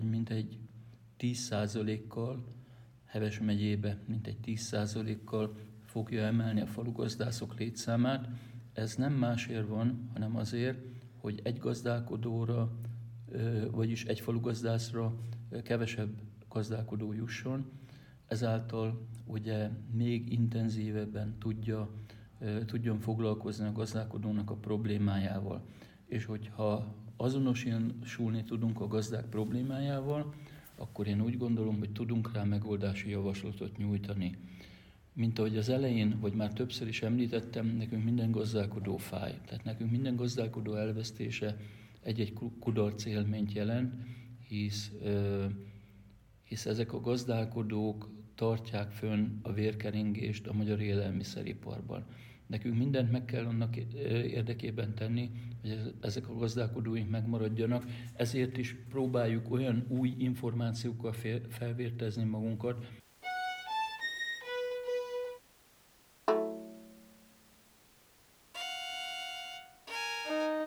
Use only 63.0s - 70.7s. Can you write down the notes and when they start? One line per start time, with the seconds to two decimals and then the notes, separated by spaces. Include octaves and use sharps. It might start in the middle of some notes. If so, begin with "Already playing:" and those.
63.24 F#5
63.67 A5
64.01 A#6
64.43 B4
64.85 B4
66.28 F#3 A3 E4
68.55 F5 F#5
69.87 A#4 G#5
70.26 D#4